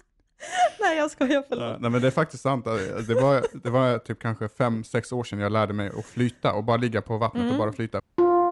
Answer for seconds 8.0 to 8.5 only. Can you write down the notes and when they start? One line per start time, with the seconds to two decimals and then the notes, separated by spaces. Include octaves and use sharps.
8.18 F4